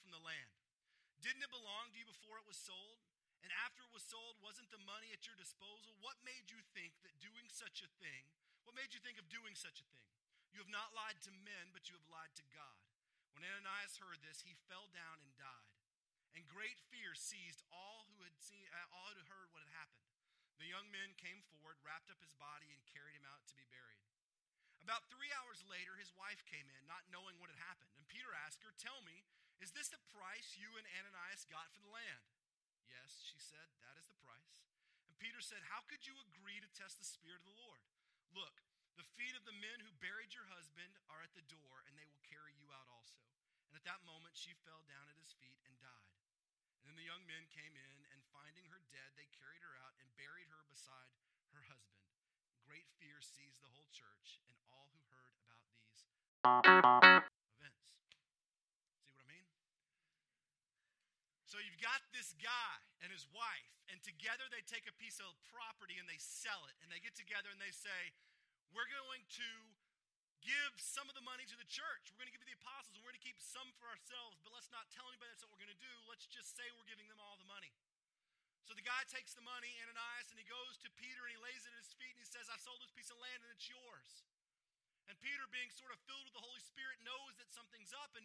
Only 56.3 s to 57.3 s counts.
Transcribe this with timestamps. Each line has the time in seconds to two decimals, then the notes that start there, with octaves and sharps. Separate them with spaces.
56.45 B2
56.64 F#3 C#4 F#4
56.84 B2
57.02 F#3 C#4 F#4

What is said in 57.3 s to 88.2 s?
events. See what I mean? So you've got this guy and his wife, and together they take a piece of property and they sell it. And they get together and they say, We're going to give some of the money to the church. We're going to give it to the apostles, and we're going to keep some for ourselves, but let's not tell anybody that's what we're going to do. Let's just say we're giving them all the money. So the guy takes the money, Ananias, and he goes to Peter and he lays it at his feet and he says, I sold this piece of land and it's yours. And Peter, being sort of filled with the Holy Spirit, knows that something's up and